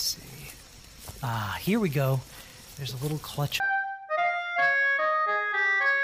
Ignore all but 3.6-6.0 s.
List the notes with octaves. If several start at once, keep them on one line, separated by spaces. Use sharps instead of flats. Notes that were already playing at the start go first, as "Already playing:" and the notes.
Already playing: G5
D#5
F5
C#5
D#5
G#4
G4
C#5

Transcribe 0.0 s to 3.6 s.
see. Ah, here we go. There's a little clutch